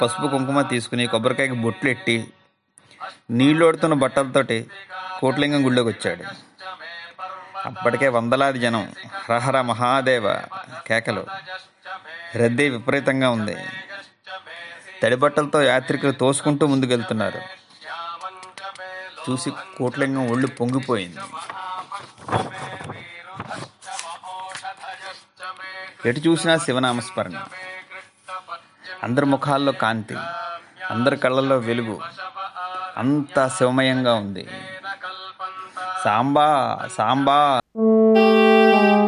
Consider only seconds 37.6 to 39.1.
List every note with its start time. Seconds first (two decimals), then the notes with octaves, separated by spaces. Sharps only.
37.77 A3
38.15 G4
38.72 G#3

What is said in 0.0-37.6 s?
పసుపు కుంకుమ తీసుకుని కొబ్బరికాయకి బొట్లు ఎట్టి నీళ్లు ఓడుతున్న బట్టలతోటి కోట్లింగం గుళ్ళోకి వచ్చాడు అప్పటికే వందలాది జనం హరహర మహాదేవ కేకలు రద్దీ విపరీతంగా ఉంది. తడి బట్టలతో యాత్రికులు తోసుకుంటూ ముందుకెళ్తున్నారు. చూసి కోట్లింగం ఒళ్ళు పొంగిపోయింది. ఎటు చూసినా శివనామస్మరణ. అందరి ముఖాల్లో కాంతి అందరి కళ్ళల్లో వెలుగు. అంతా శివమయంగా ఉంది. సాంబా సాంబా